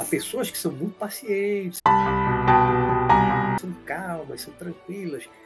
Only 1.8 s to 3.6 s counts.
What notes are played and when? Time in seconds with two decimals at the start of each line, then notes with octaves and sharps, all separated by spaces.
1.86 C2 A5 B5
2.06 C2
2.27 B2
2.47 B2 G5 A5
2.68 B2
2.89 B2
3.09 C2 G#5 A#5
3.30 C2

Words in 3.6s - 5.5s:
são calmas, são tranquilas,